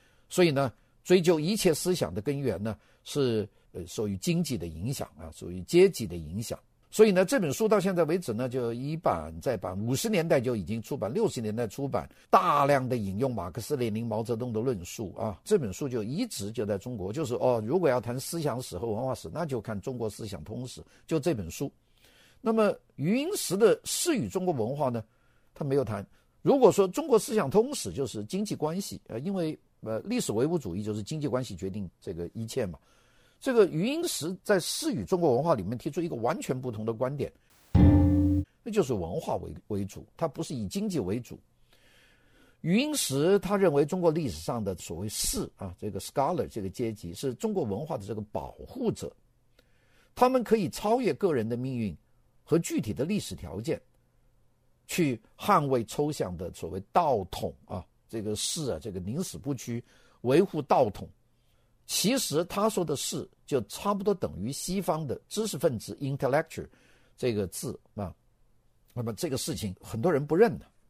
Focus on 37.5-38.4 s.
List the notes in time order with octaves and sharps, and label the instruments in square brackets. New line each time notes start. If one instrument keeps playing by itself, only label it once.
[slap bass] F2 C#3 A#3 D4